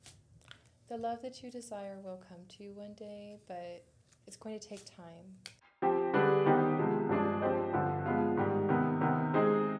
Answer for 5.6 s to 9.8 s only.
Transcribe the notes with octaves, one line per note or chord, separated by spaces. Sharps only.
F3 C4 G4
D3 G3 D4 G#4 B4
D#3 B3 D#4 G4 C5
C3 F3 G#3 B3
G2 F3 G#3 D4 G#4
F3 C4 G4 C5 D#5
G2 D3 F3 C4
F3 G#3 B3 F4
G#2 D#3 G3
C3 D#3 B3
C3 D#3 B3
G#3 C4 D#4 G#4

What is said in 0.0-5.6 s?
the love that you desire will come to you one day, but it's going to take time